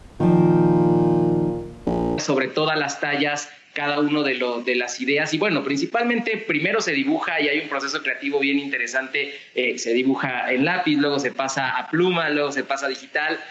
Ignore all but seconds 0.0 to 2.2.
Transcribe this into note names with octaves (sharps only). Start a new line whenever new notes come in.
A#2 D#3 F3
A#1